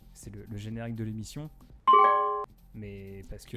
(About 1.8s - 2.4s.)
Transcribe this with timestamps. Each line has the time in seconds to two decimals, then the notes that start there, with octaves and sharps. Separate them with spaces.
1.87 C6
1.93 G#4
1.99 G5
2.04 D5